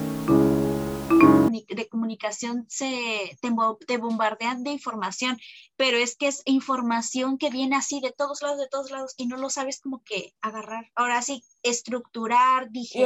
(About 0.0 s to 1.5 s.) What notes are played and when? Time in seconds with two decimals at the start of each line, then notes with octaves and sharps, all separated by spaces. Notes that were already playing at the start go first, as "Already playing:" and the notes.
Already playing: D#3 A3 C#4
0.28 C#2 C#3 G#3 C#4 E4
1.10 E4
1.21 F#2 C#3 G#3 D#4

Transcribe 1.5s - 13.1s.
de comunicación se te, bombardean de información, pero es que es información que viene así de todos lados, de todos lados, y no lo sabes como que agarrar. Ahora sí, estructurar, digerir.